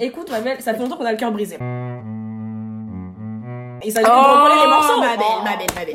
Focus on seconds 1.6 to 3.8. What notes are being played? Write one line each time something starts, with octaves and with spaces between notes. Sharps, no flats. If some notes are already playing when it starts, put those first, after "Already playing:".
Already playing: B2
A2
F#2
A2
B2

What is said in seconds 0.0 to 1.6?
Écoute, ma belle, ça fait longtemps qu'on a le cœur brisé.